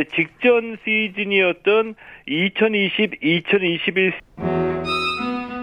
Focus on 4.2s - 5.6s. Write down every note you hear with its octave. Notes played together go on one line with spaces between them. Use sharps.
E2 F#3
D#6 E6
B3